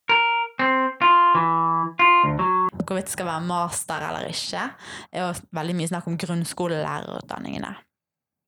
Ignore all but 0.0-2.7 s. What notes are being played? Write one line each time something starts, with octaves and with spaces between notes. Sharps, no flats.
A#4
C4
F4
E3
F4
D2
F#3